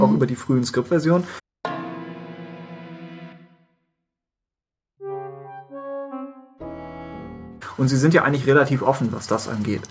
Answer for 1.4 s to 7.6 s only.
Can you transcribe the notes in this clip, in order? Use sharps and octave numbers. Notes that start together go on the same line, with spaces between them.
A#2 C#3 E3 F3 B3 C4 E4 F4
C#3 G4
G5
C#4 C#5
C4
E1 E2 E3 C#4 D#4 E4 D#5
D#1